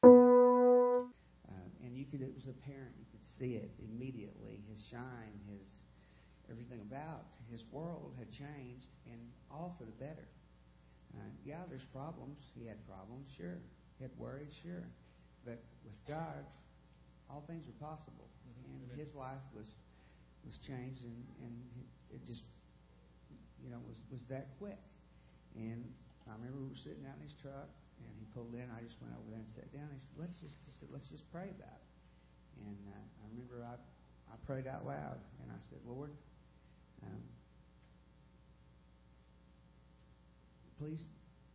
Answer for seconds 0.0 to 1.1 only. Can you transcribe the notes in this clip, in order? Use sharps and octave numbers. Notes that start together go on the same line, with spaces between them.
B3